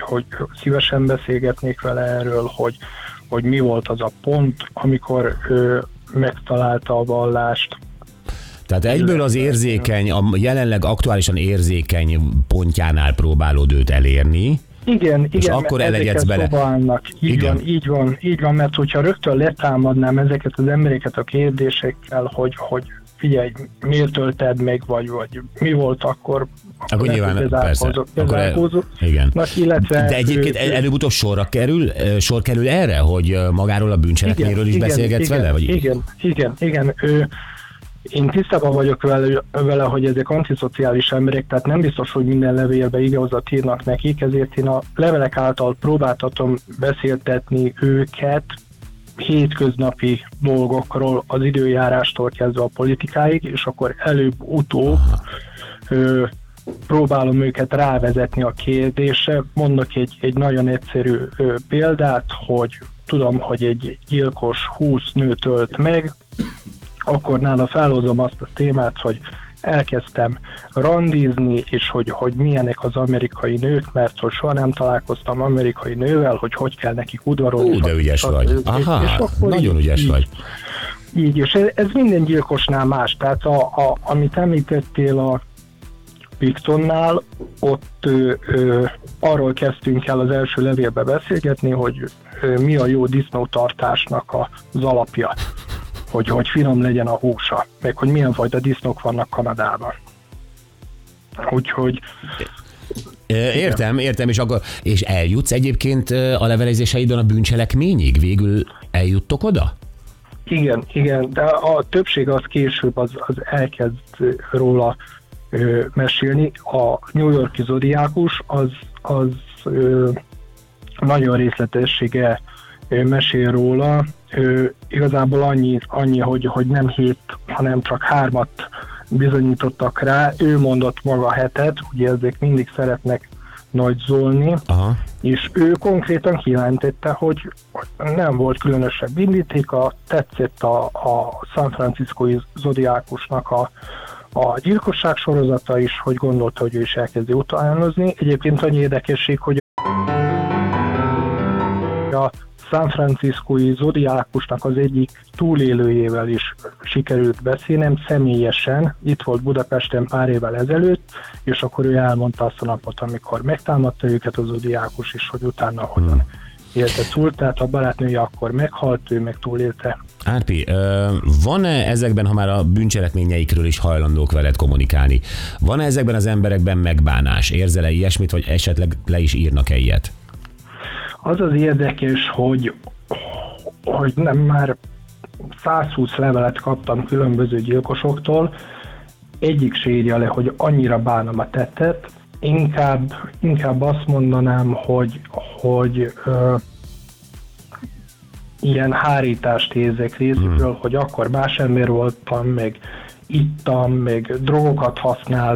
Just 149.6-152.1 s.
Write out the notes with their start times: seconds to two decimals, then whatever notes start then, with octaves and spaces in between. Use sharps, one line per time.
149.78 B5
149.85 G2 C6
150.07 D3
150.29 F3
150.50 G2
150.73 E2 B5
150.95 C3
151.16 E3
151.38 G3
151.60 G2 A#5
151.82 E3